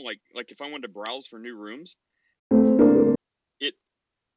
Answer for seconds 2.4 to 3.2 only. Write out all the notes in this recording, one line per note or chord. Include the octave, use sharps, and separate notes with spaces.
A3 C4
A#3 D4
A#3